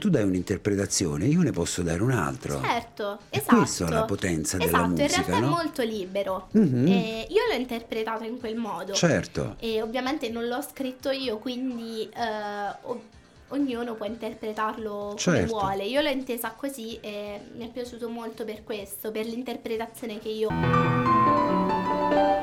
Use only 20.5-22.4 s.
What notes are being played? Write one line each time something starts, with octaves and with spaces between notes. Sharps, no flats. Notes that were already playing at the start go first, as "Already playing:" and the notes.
Already playing: E2
B2
D6
B2
A2 C6
D4
B5
F#3
F#3 A5
D4 B5
A5
D4
G5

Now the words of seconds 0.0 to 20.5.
tu dai un'interpretazione, io ne posso dare un altro. Certo, È esatto. questa la potenza della esatto, musica, in realtà no? è molto libero. Mhm. E io l'ho interpretato in quel modo. Certo. E ovviamente non l'ho scritto io, quindi eh, o- ognuno può interpretarlo Certo. come vuole. Io l'ho intesa così e mi è piaciuto molto per questo, per l'interpretazione che io